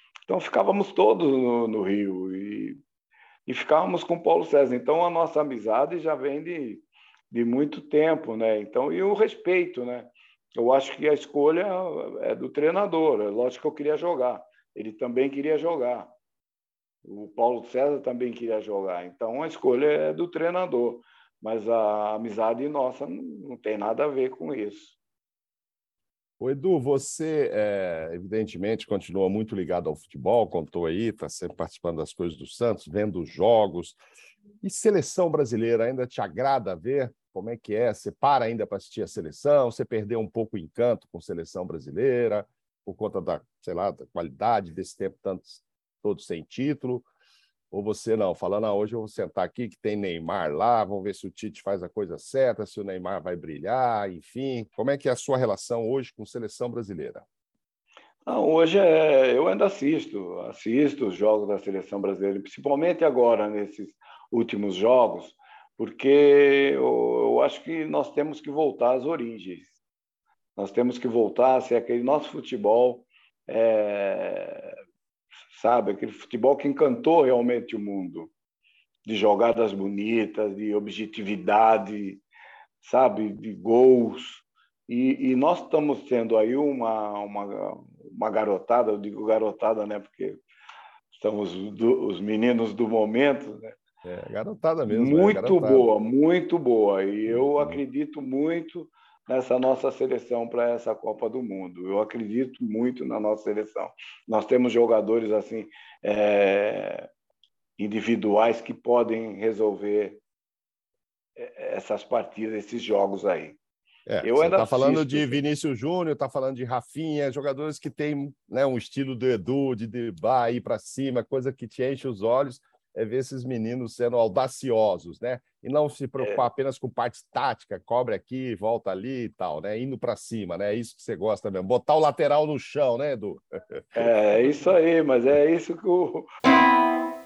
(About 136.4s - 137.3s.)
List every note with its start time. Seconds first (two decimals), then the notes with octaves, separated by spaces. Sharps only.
136.44 B3 C4 E4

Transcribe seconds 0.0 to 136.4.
então ficávamos todos no, no Rio e, e ficávamos com Paulo César. Então a nossa amizade já vem de, de muito tempo, né? Então e o respeito, né? Eu acho que a escolha é do treinador. É lógico que eu queria jogar. Ele também queria jogar. O Paulo César também queria jogar. Então a escolha é do treinador. Mas a amizade nossa não tem nada a ver com isso. O Edu, você, é, evidentemente, continua muito ligado ao futebol, contou aí, está sempre participando das coisas do Santos, vendo os jogos. E seleção brasileira, ainda te agrada ver? Como é que é? Você para ainda para assistir a seleção? Você perdeu um pouco o encanto com seleção brasileira, por conta da, sei lá, da qualidade desse tempo tantos, todo sem título? Ou você não, falando, ah, hoje eu vou sentar aqui que tem Neymar lá, vamos ver se o Tite faz a coisa certa, se o Neymar vai brilhar, enfim. Como é que é a sua relação hoje com a seleção brasileira? Não, hoje é, eu ainda assisto, assisto os jogos da seleção brasileira, principalmente agora, nesses últimos jogos, porque eu, eu acho que nós temos que voltar às origens. Nós temos que voltar a ser aquele nosso futebol é, sabe? Aquele futebol que encantou realmente o mundo, de jogadas bonitas, de objetividade, sabe? De gols. E, e nós estamos tendo aí uma, uma, uma garotada, eu digo garotada, né? Porque são os, do, os meninos do momento, né? É, garotada mesmo. É muito é, garotada. boa, muito boa. E eu acredito muito nessa nossa seleção para essa Copa do Mundo. Eu acredito muito na nossa seleção. Nós temos jogadores assim é, individuais que podem resolver é, essas partidas, esses jogos aí. É, eu você está falando de Vinícius Júnior, está falando de Rafinha, jogadores que têm né, um estilo do Edu, de driblar, ir para cima, coisa que te enche os olhos é ver esses meninos sendo audaciosos, né? E não se preocupar é. apenas com parte tática, cobre aqui, volta ali e tal, né? Indo para cima, né? É isso que você gosta mesmo. Botar o lateral no chão, né, Edu? É, é isso aí, mas é isso que o,